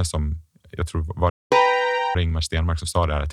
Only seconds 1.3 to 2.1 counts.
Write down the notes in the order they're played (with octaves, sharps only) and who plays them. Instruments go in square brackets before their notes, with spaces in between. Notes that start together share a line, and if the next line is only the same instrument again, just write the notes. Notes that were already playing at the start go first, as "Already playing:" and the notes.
[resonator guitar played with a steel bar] B4 [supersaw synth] G5 A#5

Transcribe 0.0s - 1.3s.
som jag tror var